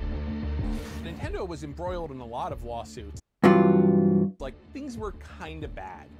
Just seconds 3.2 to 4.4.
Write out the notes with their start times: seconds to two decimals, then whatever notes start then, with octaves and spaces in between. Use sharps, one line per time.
3.44 G2 C3 E3 F#3 F4